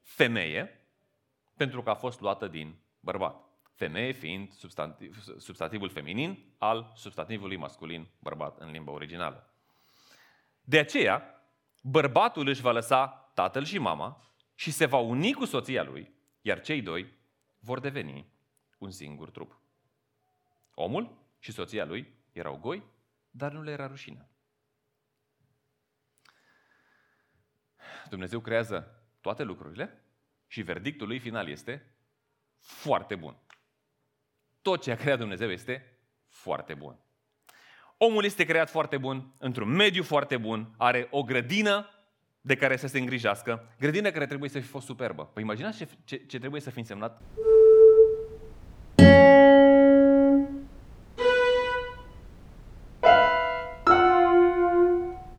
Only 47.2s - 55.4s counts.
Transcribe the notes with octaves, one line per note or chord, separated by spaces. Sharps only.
A4
C#4
B4
B4 E5 F5
F4 F#5 E6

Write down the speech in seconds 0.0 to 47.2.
femeie pentru că a fost luată din bărbat. Femeie fiind substantiv, substantivul feminin al substantivului masculin bărbat în limba originală. De aceea, bărbatul își va lăsa tatăl și mama și se va uni cu soția lui, iar cei doi vor deveni un singur trup. Omul și soția lui erau goi, dar nu le era rușine. Dumnezeu creează toate lucrurile și verdictul lui final este foarte bun. Tot ce a creat Dumnezeu este foarte bun. Omul este creat foarte bun, într-un mediu foarte bun, are o grădină de care să se îngrijească, grădină care trebuie să fi fost superbă. Păi imaginați ce, ce, ce trebuie să fi însemnat